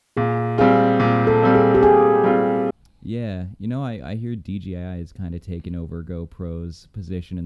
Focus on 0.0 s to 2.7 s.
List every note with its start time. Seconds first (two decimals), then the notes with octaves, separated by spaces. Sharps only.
0.17 A#2 G#4
0.58 G3 C4 F4 G#4
1.00 A#2
1.27 A4
1.41 G3 C4 F4
1.55 G#4
1.75 G4
1.83 A#2 G#4
2.24 G3 C4 F4